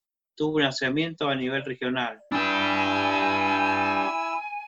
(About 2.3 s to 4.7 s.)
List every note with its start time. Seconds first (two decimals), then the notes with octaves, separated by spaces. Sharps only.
2.32 D4 E4 G4 G#5 E6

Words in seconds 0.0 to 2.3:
tuvo un lanzamiento a nivel regional.